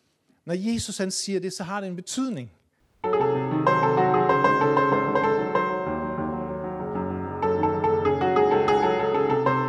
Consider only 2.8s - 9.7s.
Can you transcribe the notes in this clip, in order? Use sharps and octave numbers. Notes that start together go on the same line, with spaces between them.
F#3 A4
G#4
C3 A4
C3
D#3
F#3 C5
C3 A4
F#3 F#4
F#3 G#4
C#3 C5
G#1 C5
C#3 A4
C#3 C5
G#1 C5
G#1
C5
G#1 A4
F#3
F#3 C5
F#3
D#2
F#3
D#2
F#3
F#3
F#3
F#1
F#2
F#3
F#1
F#2 A4
D#3 A4
F#1
A4
F#1
C#3 G#4
F#3 F#4
C#2 G#4
C#2 A4
C#2 G#4
F#3 A4
C#2 A4
C#3 A4
C3 A4
C3 C5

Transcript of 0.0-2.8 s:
Når Jesus han siger det, så har det en betydning.